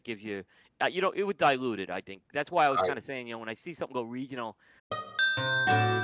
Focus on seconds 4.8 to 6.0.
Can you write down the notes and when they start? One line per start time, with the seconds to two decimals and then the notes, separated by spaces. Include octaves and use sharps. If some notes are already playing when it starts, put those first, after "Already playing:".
4.91 D#5
5.19 G6
5.37 C3
5.67 A2 D4 F#4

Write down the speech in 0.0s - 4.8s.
gives you, uh, you know, it would dilute it. I think that's why I was kind of saying, you know, when I see something go regional,